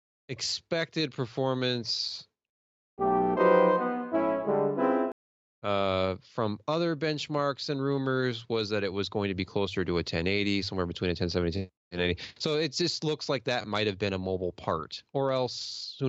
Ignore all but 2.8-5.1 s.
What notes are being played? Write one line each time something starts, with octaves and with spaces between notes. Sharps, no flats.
B1 A3 G4
F3 F#3 D#4 G4 B4 C5
B3
B1 A2 C#4 E4
D3 G3 G#3
C4 C#4 E4 F4 G#4 B4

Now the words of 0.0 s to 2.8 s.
expected performance